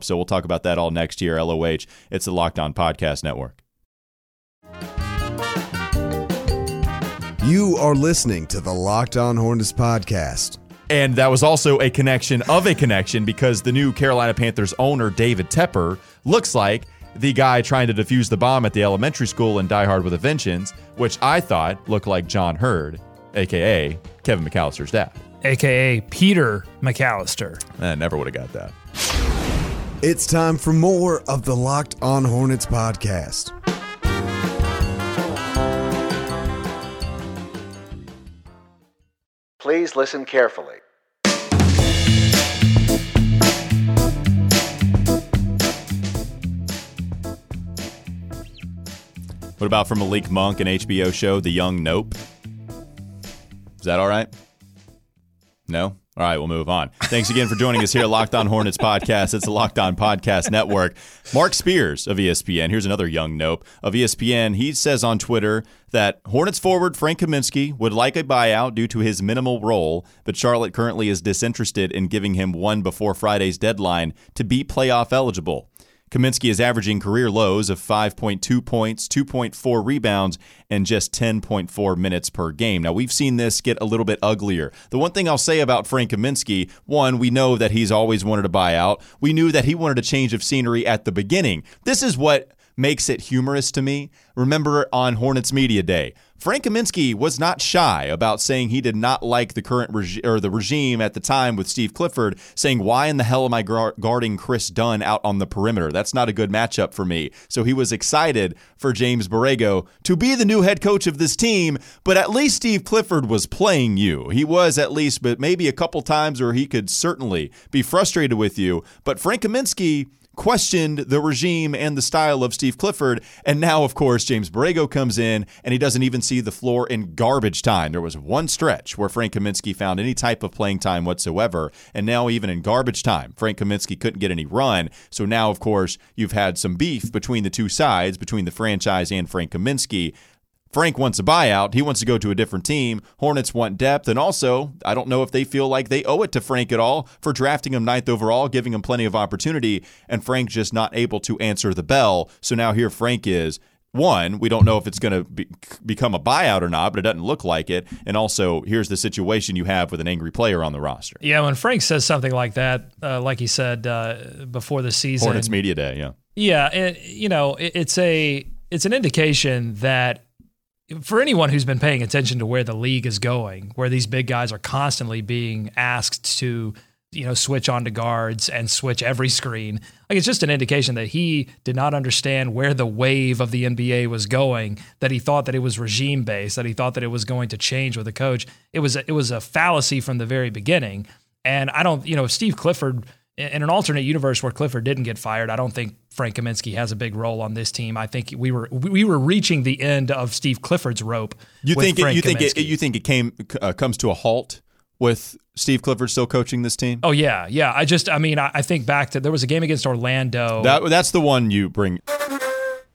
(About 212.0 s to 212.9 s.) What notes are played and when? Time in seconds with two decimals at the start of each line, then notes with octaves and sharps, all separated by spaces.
212.08 D5
212.19 D5
212.29 C#4
212.40 C5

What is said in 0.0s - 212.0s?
So we'll talk about that all next year. LOH. It's the Locked On Podcast Network. You are listening to the Locked On Hornets podcast. And that was also a connection of a connection because the new Carolina Panthers owner, David Tepper, looks like the guy trying to defuse the bomb at the elementary school in Die Hard with a Vengeance, which I thought looked like John Heard, aka Kevin McCallister's dad. AKA Peter McCallister. I never would have got that. It's time for more of the Locked On Hornets podcast. Please listen carefully. What about from Malik Monk and HBO show The Young Nope? Is that all right? No? All right, we'll move on. Thanks again for joining us here Locked On Hornets podcast. It's the Locked On Podcast Network. Marc Spears of ESPN, here's another young nope of ESPN. He says on Twitter that Hornets forward Frank Kaminsky would like a buyout due to his minimal role, but Charlotte currently is disinterested in giving him one before Friday's deadline to be playoff eligible. Kaminsky is averaging career lows of 5.2 points, 2.4 rebounds, and just 10.4 minutes per game. Now, we've seen this get a little bit uglier. The one thing I'll say about Frank Kaminsky, one, we know that he's always wanted a buyout. We knew that he wanted a change of scenery at the beginning. This is what makes it humorous to me. Remember on Hornets Media Day, Frank Kaminsky was not shy about saying he did not like the current or the regime at the time with Steve Clifford, saying, "Why in the hell am I gar- guarding Kris Dunn out on the perimeter? That's not a good matchup for me." So he was excited for James Borrego to be the new head coach of this team, but at least Steve Clifford was playing you. He was at least, but maybe a couple times where he could certainly be frustrated with you. But Frank Kaminsky questioned the regime and the style of Steve Clifford. And now, of course, James Borrego comes in and he doesn't even see the floor in garbage time. There was one stretch where Frank Kaminsky found any type of playing time whatsoever. And now, even in garbage time, Frank Kaminsky couldn't get any run. So now, of course, you've had some beef between the two sides, between the franchise and Frank Kaminsky. Frank wants a buyout. He wants to go to a different team. Hornets want depth. And also, I don't know if they feel like they owe it to Frank at all for drafting him ninth overall, giving him plenty of opportunity, and Frank just not able to answer the bell. So now here Frank is. One, we don't know if it's going to be, become a buyout or not, but it doesn't look like it. And also, here's the situation you have with an angry player on the roster. Yeah, when Frank says something like that, uh, like he said uh, before the season, Hornets Media Day, yeah. Yeah, it, you know, it, it's a it's an indication that for anyone who's been paying attention to where the league is going, where these big guys are constantly being asked to, you know, switch onto guards and switch every screen, like it's just an indication that he did not understand where the wave of the NBA was going, that he thought that it was regime based, that he thought that it was going to change with the coach. It was a, it was a fallacy from the very beginning. And I don't, you know, Steve Clifford in an alternate universe where Clifford didn't get fired, I don't think Frank Kaminsky has a big role on this team. I think we were we were reaching the end of Steve Clifford's rope. You think it, you think it, you think it came uh, comes to a halt with Steve Clifford still coaching this team? Oh yeah, yeah. I just, I mean, I, I think back to there was a game against Orlando. That that's the one you bring.